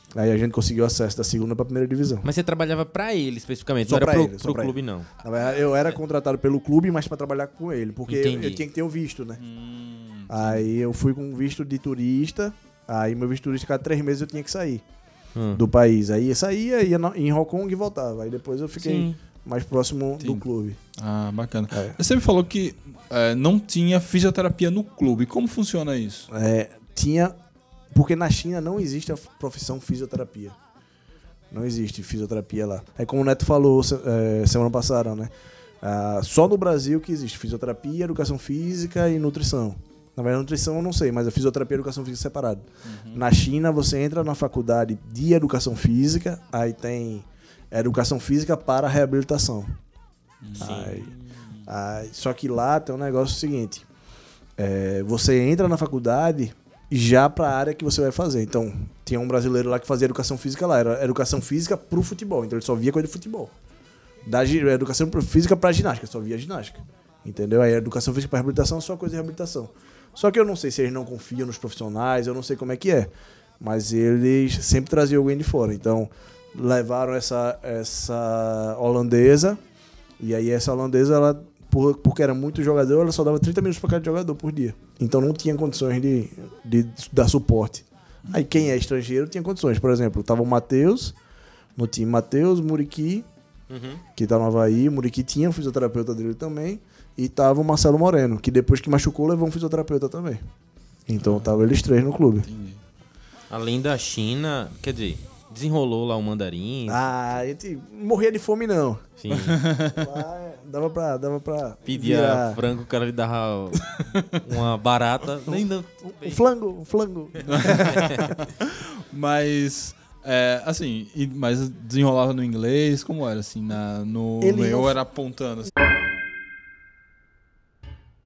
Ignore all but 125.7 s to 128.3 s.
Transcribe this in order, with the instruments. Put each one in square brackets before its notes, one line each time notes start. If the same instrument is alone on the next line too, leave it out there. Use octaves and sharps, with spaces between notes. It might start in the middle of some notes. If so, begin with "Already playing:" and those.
[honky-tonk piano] G6 C7 D#7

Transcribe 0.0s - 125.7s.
aí a gente conseguiu acesso da segunda pra primeira divisão. Mas você trabalhava pra ele especificamente, Só não era pra pro, ele, só pro pra clube, não. Na verdade, eu era contratado pelo clube, mas pra trabalhar com ele, porque eu, eu tinha que ter o visto, né? Hum, Aí eu fui com visto de turista, aí meu visto de turista, cada três meses eu tinha que sair Hum. do país. Aí eu saía, ia em Hong Kong e voltava. Aí depois eu fiquei Sim. mais próximo do Sim. clube. Ah, bacana. É. Você me falou que é, não tinha fisioterapia no clube. Como funciona isso? É, tinha. Porque na China não existe a profissão fisioterapia. Não existe fisioterapia lá. É como o Neto falou é, semana passada, né? Ah, só no Brasil que existe fisioterapia, educação física e nutrição. Na verdade, nutrição eu não sei, mas a fisioterapia e educação física é separado. Na China, você entra na faculdade de educação física, aí tem educação física para reabilitação. Aí- aí- só que lá tem um negócio seguinte: é, você entra na faculdade já para a área que você vai fazer. Então, tinha um brasileiro lá que fazia educação física lá, era educação física pro futebol, então ele só via coisa de futebol. Da educação física para ginástica, só via ginástica. Entendeu? Aí a educação física para reabilitação só coisa de reabilitação. Só que eu não sei se eles não confiam nos profissionais, eu não sei como é que é. Mas eles sempre traziam alguém de fora. Então, levaram essa, essa holandesa. E aí, essa holandesa, ela, por- porque era muito jogador, ela só dava 30 minutos para cada jogador por dia. Então, não tinha condições de, de dar suporte. Aí, quem é estrangeiro tinha condições. Por exemplo, tava o Matheus, no time Matheus, Muriqui, Uhum. que tá no Havaí. Muriqui tinha um fisioterapeuta dele também. E tava o Marcelo Moreno, que depois que machucou, levou um fisioterapeuta também. Então, tava eles três no clube. Além da China, quer dizer, desenrolou lá o mandarim. Ah, a gente morria de fome, não. Sim. Lá, dava pra, dava pra Pedia virar frango, o cara lhe dava uma barata. Ainda. um flango, um flango. Mas, é, assim, mas desenrolava no inglês? Como era, assim? Na, no Eles meu não- era apontando, assim?